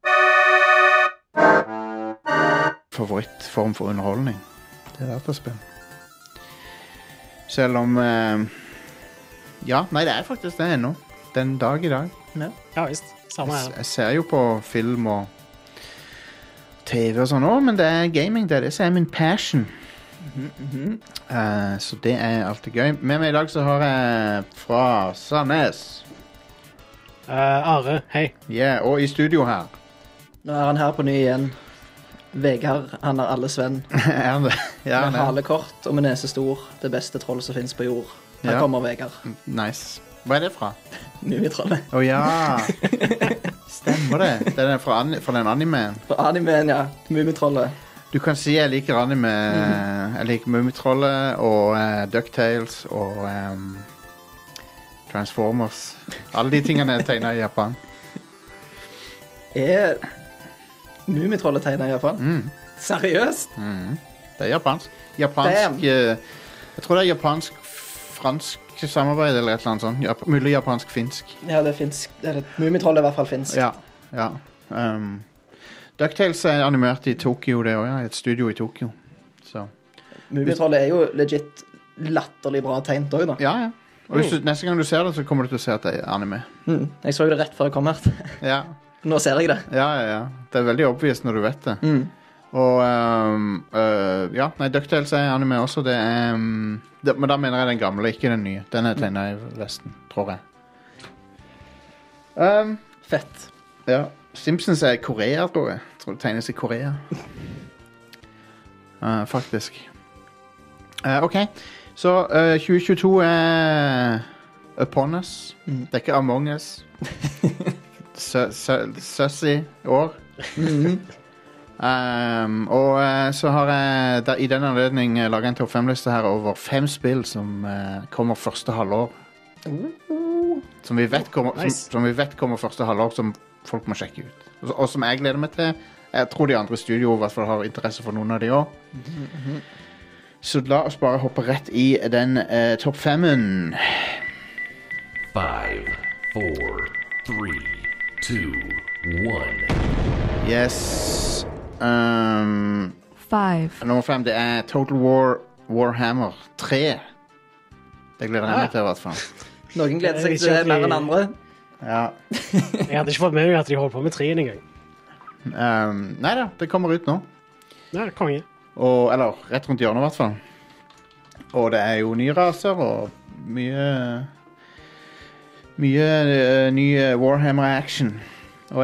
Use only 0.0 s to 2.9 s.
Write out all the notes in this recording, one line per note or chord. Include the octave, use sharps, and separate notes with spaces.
F#4 D5 D#5 D#6
G2 D#3 F3 A3 D#4
A2
D#2 C#3 D4 D#4 A#5 F#6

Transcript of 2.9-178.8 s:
favorittform for underholdning. Det er dataspill. Selv om eh, Ja, nei, det er faktisk det ennå. Den dag i dag. Ja visst. Samme Jeg, jeg ser jo på film og TV og sånn òg, men det er gaming. Det er det som er min passion. Eh, så det er alltid gøy. Med meg i dag så har jeg fra Sandnes. Eh, Are, hei. Yeah, og i studio her. Nå er han her på ny igjen. Vegard, han er alles venn. er han det? Ja, med hale kort og med nese stor. Det beste trollet som fins på jord. Her Ja. kommer Vegard. Nice. Hva er det fra? Mummitrollet. Å ja! Stemmer det. Det er fra, an fra den animeen. Fra animeen, ja. Mummitrollet. Du kan si jeg liker anime. Jeg liker Mummitrollet og uh, Ducktales og um, Transformers. Alle de tingene er tegna i Japan. Er Mummitrollet tegna i Japan? Mm. Seriøst? Det er japansk. Japansk eh, Jeg tror det er japansk-fransk samarbeid eller et eller annet sånt. Jap mulig japansk-finsk. Ja, det fins. Mummitrollet er i hvert fall finsk. Ja. ja. Um, Ducktales er animert i Tokyo, det òg. Ja. Et studio i Tokyo. Så er jo legit latterlig bra tegnet òg, da. ja, ja. Og hvis du, neste gang du ser det, så kommer du til å se at det er anime. Mm. Jeg så jo det rett før jeg kom her. Ja, Nå ser jeg det. ja, ja. ja. Det er veldig obvious når du vet det. Mm. Og um, uh, Ja, nei, Ducktales er anime også. Det er um, det, Men da mener jeg den gamle, ikke den nye. Den er tegna i Vesten, tror jeg. Um, Fett. ja. Simpsons er Korea, tror jeg. Tror det tegnes i Korea. Uh, faktisk. Uh, OK, så uh, 2022 er upon us. Mm. Det er ikke Among us. Su- su- Sussy år. Um, og eh, så har jeg der, i den anledning laga en topp fem-liste her over fem spill som eh, kommer første halvår. Som vi vet kommer, Nice. som, som vi vet kommer første halvår, som folk må sjekke ut. Og, og som jeg gleder meg til. Jeg tror de andre studioer studio hvert fall har interesse for noen av de òg. Så la oss bare hoppe rett i den eh, topp femmen. Five, four, three, two, one. Yes. Um, five, nummer fem det er Total War Warhammer 3. Det gleder jeg meg Ah. til, i hvert fall. Noen gleder seg til det mer enn andre. Ja. Jeg hadde ikke fått med meg at de holdt på med treen engang. Um, nei da, det kommer ut nå. Nei, konge. Og, eller rett rundt hjørnet, i hvert fall. Og det er jo nye raser og mye Mye uh, ny eh, Warhammer-action. Og